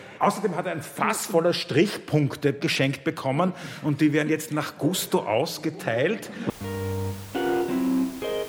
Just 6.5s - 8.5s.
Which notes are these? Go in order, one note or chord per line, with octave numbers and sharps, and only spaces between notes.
G2 A#4
C#4 F4 G4 A#4 B4 F#5
F#3 C4 E4
G#4 A#4 C5 D#5